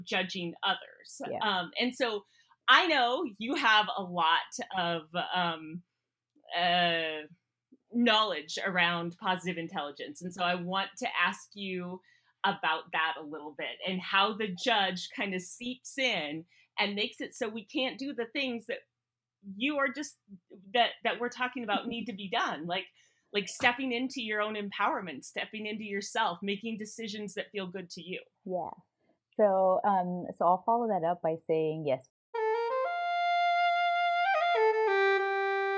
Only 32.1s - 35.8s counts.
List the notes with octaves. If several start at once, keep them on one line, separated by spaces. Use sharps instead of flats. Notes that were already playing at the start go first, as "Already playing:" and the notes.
A#4
A4
A#4
C5
F5
G5
D#5
F5
A4
A4
G4
G4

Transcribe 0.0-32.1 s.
judging others. Yeah. Um, and so I know you have a lot of um, uh, knowledge around positive intelligence. And so I want to ask you about that a little bit and how the judge kind of seeps in and makes it so we can't do the things that you are just that that we're talking about need to be done like like stepping into your own empowerment stepping into yourself making decisions that feel good to you. Yeah. So um so i'll follow that up by saying yes